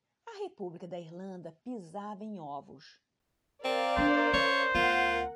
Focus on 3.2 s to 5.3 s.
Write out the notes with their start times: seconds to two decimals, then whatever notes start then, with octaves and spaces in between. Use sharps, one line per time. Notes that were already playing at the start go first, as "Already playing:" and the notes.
3.64 C4 A#4 D5 F5
3.97 B3 D4 C5
4.34 C#4 C#5
4.75 D2 B3 F4 A#4 F#5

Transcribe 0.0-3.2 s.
a República da Irlanda pisava em ovos.